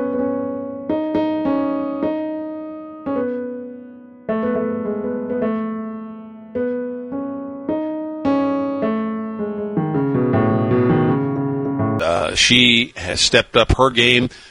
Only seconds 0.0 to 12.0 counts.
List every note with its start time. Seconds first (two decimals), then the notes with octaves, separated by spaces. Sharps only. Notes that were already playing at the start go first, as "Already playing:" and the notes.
Already playing: B3 C#4
0.13 B3
0.19 C#4
0.89 D#4
1.15 D#4
1.45 C#4
2.03 D#4
3.06 C#4
3.16 B3
4.29 A3
4.43 B3
4.55 A3
4.85 G#3
5.04 B3
5.30 B3
5.42 A3
6.55 B3
7.12 C#4
7.69 D#4
8.25 C#4
8.82 A3
9.39 G#3
9.58 G#3
9.77 D#3
9.94 C#3
10.14 B2
10.33 A2
10.52 B2
10.71 B2
10.89 D#3
11.08 C#3
11.36 C#3
11.65 C#3
11.79 A2